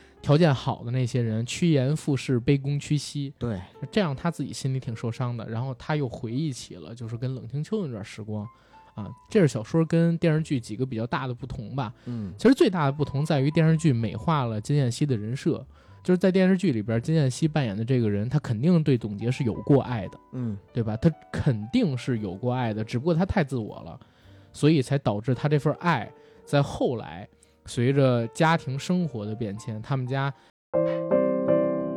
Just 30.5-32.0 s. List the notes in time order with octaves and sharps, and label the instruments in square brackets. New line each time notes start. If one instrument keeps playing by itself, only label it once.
[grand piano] E3 C5 D5
G3 C4 C5 D5
E3 C5 D5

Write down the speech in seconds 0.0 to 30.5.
条件好的那些人趋炎附势、卑躬屈膝，对，这样他自己心里挺受伤的。然后他又回忆起了就是跟冷清秋那段时光。啊，这是小说跟电视剧几个比较大的不同吧。嗯其实最大的不同在于电视剧美化了金燕西的人设，就是在电视剧里边，金燕西扮演的这个人，他肯定对董洁是有过爱的，嗯对吧？他肯定是有过爱的，只不过他太自我了，所以才导致他这份爱在后来随着家庭生活的变迁，他们家